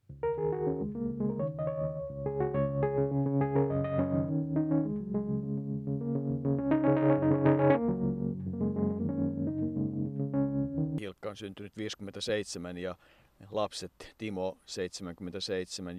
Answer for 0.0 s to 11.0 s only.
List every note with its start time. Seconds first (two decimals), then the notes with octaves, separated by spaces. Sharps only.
0.09 C#2
0.23 D#2 A#4
0.37 D#3 G#4
0.52 D#2 F#4
0.67 D#2 C#4
0.81 C#2 G#3
0.95 C#2 A#3
1.10 C#3
1.20 G#3
1.24 C#3
1.29 A#4
1.38 D#3 C#5
1.53 D#2
1.59 D#5
1.67 D#2 C#5
1.82 D#2
1.97 C#2
2.10 C#2
2.26 C#2 G#4
2.40 C#2 F#4
2.54 C#2 C#5
2.69 C#3
2.83 C#2 G#4
2.97 C#3
3.12 C#3
3.26 C#3
3.41 C#2 G#4
3.55 C#3 A#4
3.70 F#2 D#5
3.84 F#2 D#5
3.99 F#2 C#4
4.13 D#3
4.28 D#3
4.42 D#2
4.56 D#3 D#4
4.70 D#3 C#4
4.85 C#2 G#3
4.99 C#2 F#3
5.14 C#2 G#3
5.29 C#3
5.43 C#3
5.57 C#3
5.72 D#2
5.87 C#3
6.01 C#3 A#3
6.15 C#3
6.30 D#2
6.45 C#3
6.59 C#2 C#4
6.71 C#3 D#4
6.84 C#3 C#4
6.97 D#4
7.02 C#3
7.10 C#4
7.17 F#2
7.22 D#4
7.31 C#3 C#4
7.45 C#3 D#4
7.59 C#3 C#4
7.70 C#4
7.74 C#2 A#3
7.88 C#2 F#3
8.03 C#2
8.18 C#3
8.33 F#2
8.46 F#2
8.53 A#3
8.60 C#3 G#3
8.76 F#2 G#3
8.90 F#2 G#3
9.00 A#3
9.04 D#3 C#4
9.19 F#2
9.32 F#2
9.47 C#3 D#4
9.62 D#2 A#3
9.76 C#3 G#3
9.91 C#3
10.05 C#3
10.19 C#3
10.34 C#2 C#4
10.48 C#2
10.62 D#2
10.78 D#3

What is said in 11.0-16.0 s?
Hilkka on syntynyt 57 ja lapset Timo 77,